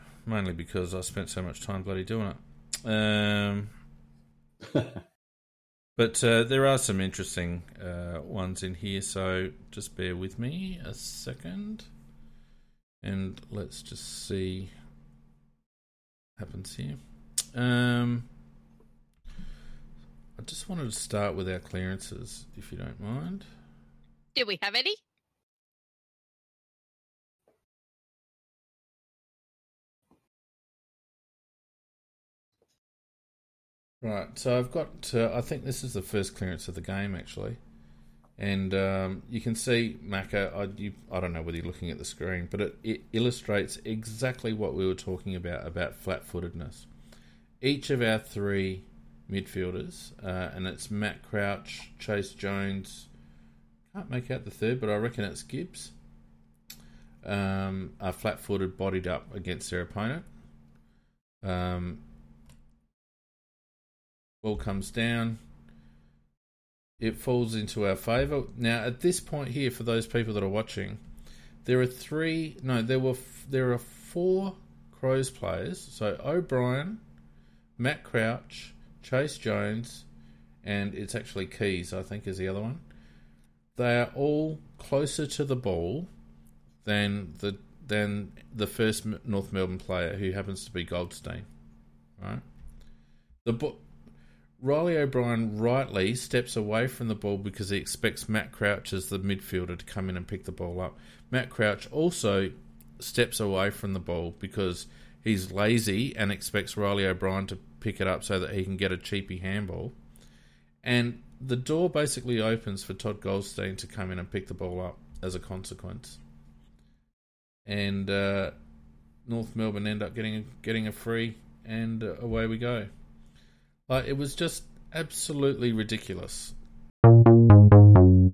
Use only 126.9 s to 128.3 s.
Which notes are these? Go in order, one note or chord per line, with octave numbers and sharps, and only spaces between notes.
A#2
A#2
G#2
G#2
F#2